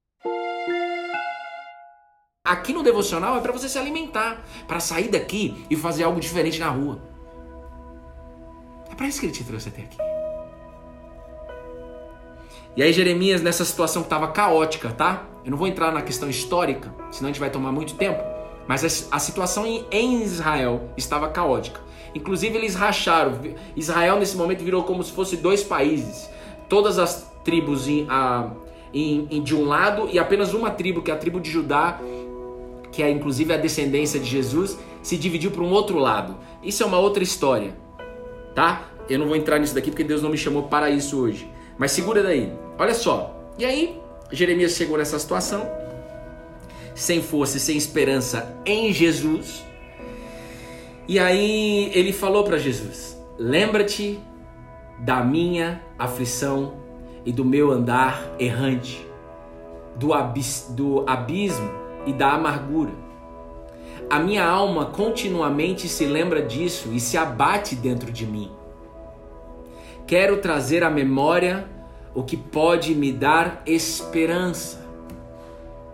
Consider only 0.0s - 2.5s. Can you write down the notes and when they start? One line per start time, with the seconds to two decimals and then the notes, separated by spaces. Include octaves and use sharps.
0.25 F4 A#4 F5 A5
0.67 F4 A6
1.13 G#5 F#6 E7